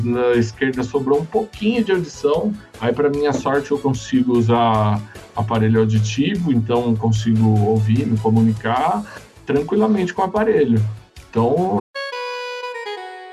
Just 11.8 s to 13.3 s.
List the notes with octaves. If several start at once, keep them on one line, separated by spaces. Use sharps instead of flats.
C#5
B4
B4
A#4
G#4
F#4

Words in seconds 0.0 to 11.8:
na esquerda sobrou um pouquinho de audição. Aí, para minha sorte, eu consigo usar aparelho auditivo, então consigo ouvir, me comunicar tranquilamente com o aparelho. Então